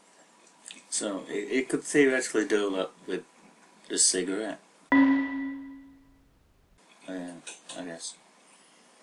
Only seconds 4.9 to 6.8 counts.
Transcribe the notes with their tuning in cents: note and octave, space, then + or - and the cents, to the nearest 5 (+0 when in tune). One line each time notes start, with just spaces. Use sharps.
C#4 -25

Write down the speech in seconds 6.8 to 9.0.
Uh, I guess.